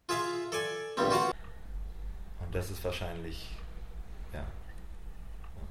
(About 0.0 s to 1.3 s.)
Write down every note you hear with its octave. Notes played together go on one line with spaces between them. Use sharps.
F4 G#4 E5 F5
A4 D5 G#5
A#1 G2 G3 C4
F4 F#4 F5 F#5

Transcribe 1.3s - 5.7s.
Und das ist wahrscheinlich, ja.